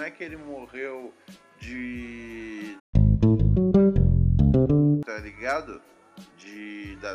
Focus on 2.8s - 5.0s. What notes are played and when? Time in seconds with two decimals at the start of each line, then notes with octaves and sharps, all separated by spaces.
2.95 G#1
3.23 A2
3.39 G#1
3.57 F#3
3.74 G3
3.96 F1
4.39 C#2
4.54 C3
4.69 D3